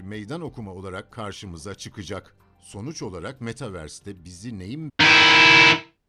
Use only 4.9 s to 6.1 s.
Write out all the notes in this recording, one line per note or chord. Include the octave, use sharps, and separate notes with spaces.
D#3 E4